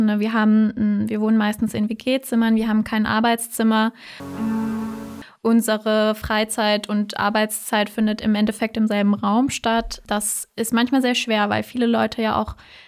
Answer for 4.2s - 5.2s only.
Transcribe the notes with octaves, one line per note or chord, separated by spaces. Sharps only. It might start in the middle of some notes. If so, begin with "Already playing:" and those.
Already playing: F#2 C#3
A3
F#2 C#3